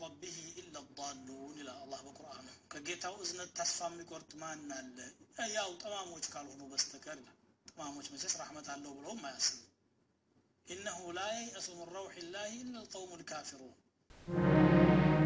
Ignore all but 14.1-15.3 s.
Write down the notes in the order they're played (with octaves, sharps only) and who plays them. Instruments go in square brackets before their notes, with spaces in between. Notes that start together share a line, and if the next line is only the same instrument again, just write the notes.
[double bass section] C#2 F3 [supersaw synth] D#3 F#3 D#4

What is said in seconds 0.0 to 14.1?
ረቢህ ኢላ ዳሉን ይላል አላህ በቁርአኑ። ከጌታው እዝነት ተስፋ የሚቆርጥ ማን አለ? ያው ጠማሞች ካልሆኑ በስተቀር ይላል። ጠማሞች መቼስ ረሕመት አለው ብለውም አያስቡ ኢነሁ ላ የይአሱ ምን ረውሕ ላህ ኢላ ልቀውሙ ልካፊሩን